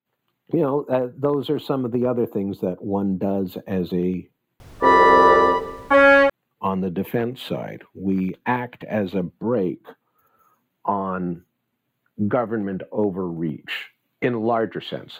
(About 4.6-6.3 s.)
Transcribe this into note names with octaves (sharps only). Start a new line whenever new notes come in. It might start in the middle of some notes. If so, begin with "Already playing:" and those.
C2 F2 D5 B5
C#4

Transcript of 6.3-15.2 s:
on the defense side. We act as a brake on government overreach in a larger sense.